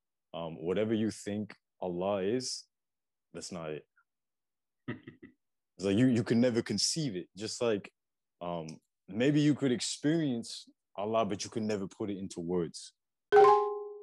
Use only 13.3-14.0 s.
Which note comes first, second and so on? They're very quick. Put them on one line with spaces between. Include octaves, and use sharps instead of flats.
G#4 G5 G4 C6 G#5